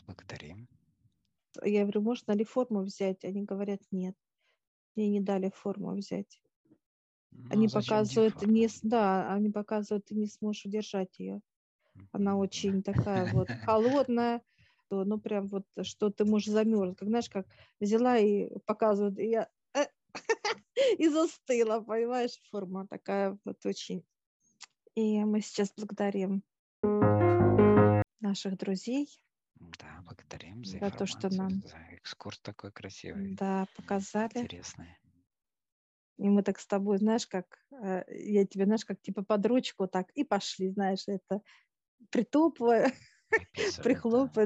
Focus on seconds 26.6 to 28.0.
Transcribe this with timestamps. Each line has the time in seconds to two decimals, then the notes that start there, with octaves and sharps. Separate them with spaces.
26.83 G#3
27.02 G#2
27.21 F4
27.40 G#1
27.58 G#3
27.77 G#2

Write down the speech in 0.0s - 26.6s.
благодарим. Я говорю, можно ли форму взять? Они говорят, нет. Мне не дали форму взять. Ну, они показывают, не, да, они показывают, ты не сможешь удержать ее. Она очень такая вот холодная, то, ну прям вот, что ты можешь замерзнуть. Как знаешь, как взяла и показывают, и я э, и застыла, понимаешь, форма такая вот очень. И мы сейчас благодарим